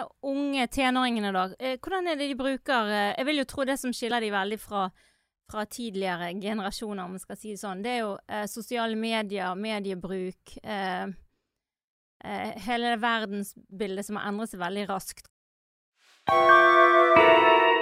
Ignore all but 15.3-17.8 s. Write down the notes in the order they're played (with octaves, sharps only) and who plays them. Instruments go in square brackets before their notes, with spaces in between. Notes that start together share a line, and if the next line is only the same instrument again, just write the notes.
[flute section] F4 B4 E5 [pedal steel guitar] G5 [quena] C#6
[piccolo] D6 [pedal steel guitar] G6
[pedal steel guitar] E4 F#4 A#4 [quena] A4 [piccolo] A#5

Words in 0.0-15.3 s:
unge tenåringene, da. Eh, hvordan er det de bruker eh, Jeg vil jo tro det som skiller de veldig fra, fra tidligere generasjoner, om vi skal si det sånn, det er jo eh, sosiale medier, mediebruk eh, eh, Hele verdensbildet som har endret seg veldig raskt.